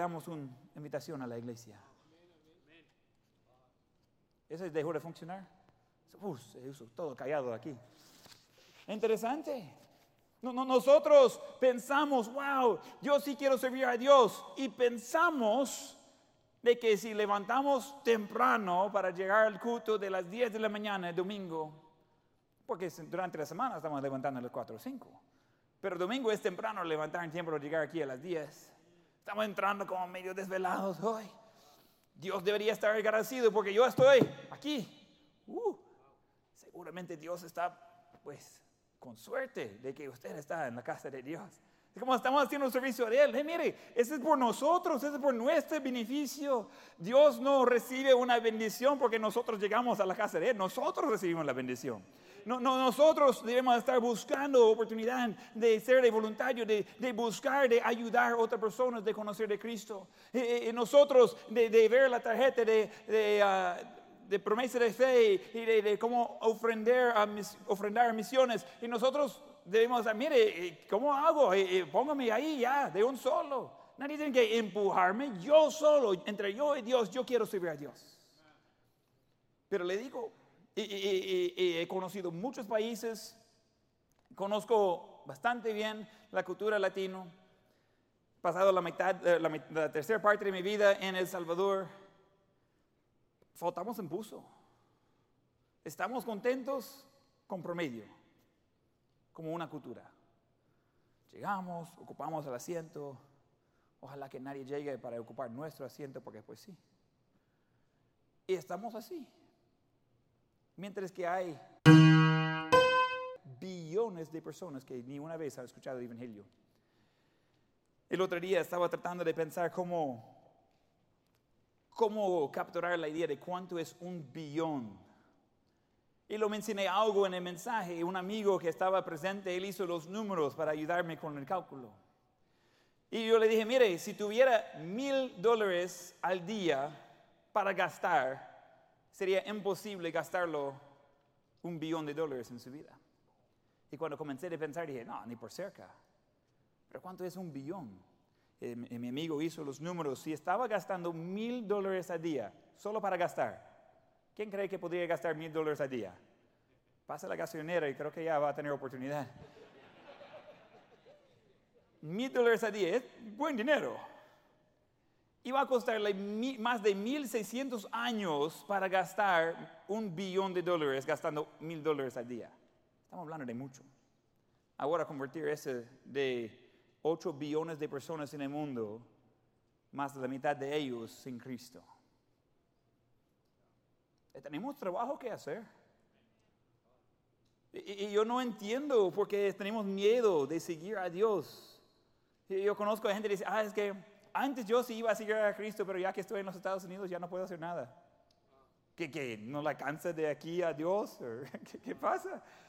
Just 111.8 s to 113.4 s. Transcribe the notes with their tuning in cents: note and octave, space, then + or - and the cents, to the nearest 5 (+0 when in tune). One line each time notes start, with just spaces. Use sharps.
D#3 +30
C5 -45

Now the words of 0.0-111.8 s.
damos una invitación a la iglesia? ¿Eso dejó de funcionar? Uf, se todo callado aquí. Interesante. No, nosotros pensamos, wow, yo sí quiero servir a Dios. Y pensamos de que si levantamos temprano para llegar al culto de las 10 de la mañana el domingo, porque durante la semana estamos levantando a las 4 o 5, pero domingo es temprano levantar en tiempo para llegar aquí a las 10. Estamos entrando como medio desvelados hoy. Dios debería estar agradecido porque yo estoy aquí. Uh, seguramente Dios está, pues, con suerte de que usted está en la casa de Dios. Como estamos haciendo un servicio de Él. mire, ese es por nosotros, ese es por nuestro beneficio. Dios no recibe una bendición porque nosotros llegamos a la casa de Él. Nosotros recibimos la bendición. No, no, nosotros debemos estar buscando oportunidad de ser de voluntario, de, de, buscar, de ayudar a otras personas de conocer de Cristo. Y, eh, eh, nosotros de, ver la tarjeta de, de ah, de promesa de fe y de, cómo ofrendar a, ofrendar misiones. Y nosotros debemos, mire, eh, ¿cómo hago? Eh, eh, póngame ahí ya, de un solo. Nadie tiene que empujarme, yo solo, entre yo y Dios, yo quiero servir a Dios. Pero le digo, he conocido muchos países, conozco bastante bien la cultura latino, pasado la mitad, la, la tercera parte de mi vida en El Salvador faltamos buzo. Estamos contentos con promedio, como una cultura. Llegamos, ocupamos el asiento, ojalá que nadie llegue para ocupar nuestro asiento, porque pues sí. Y estamos así. Mientras que hay